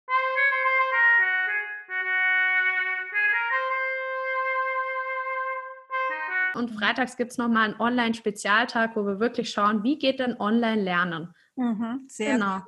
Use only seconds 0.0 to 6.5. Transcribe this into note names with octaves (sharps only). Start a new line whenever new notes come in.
C5
C#5
C5
C5
C5
A#4
F#4
G#4
F#4
F#4
G#4
G#4
A#4
C5
C5
C5
D#4
F#4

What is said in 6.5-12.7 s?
Und freitags gibt es nochmal einen Online-Spezialtag, wo wir wirklich schauen, wie geht denn Online-Lernen. Mhm, sehr genau.